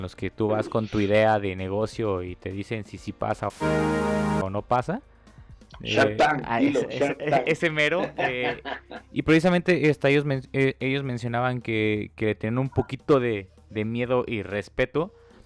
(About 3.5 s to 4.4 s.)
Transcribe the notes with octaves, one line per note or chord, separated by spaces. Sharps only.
D#2 D#3 G#3 A#4